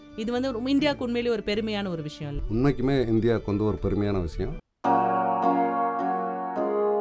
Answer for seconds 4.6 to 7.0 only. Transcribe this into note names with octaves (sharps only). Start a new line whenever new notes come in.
A#2 F#3 A#3 C#4
F#3 A#3 C#4 F4
F#3 C#4 F#4
G#3 C#4 F4 G#4